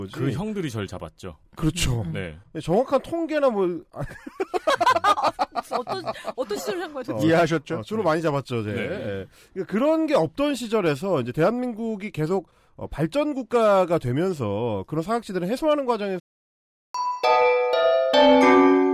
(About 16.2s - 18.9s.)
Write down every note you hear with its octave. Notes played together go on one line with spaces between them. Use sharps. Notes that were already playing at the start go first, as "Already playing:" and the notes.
B5
B4 D#5 F#5 A5 D#6 D7
C5 E5 D#6
C4 B4 D5 G#5 A5
C#4 F#4 A5 D6 C#7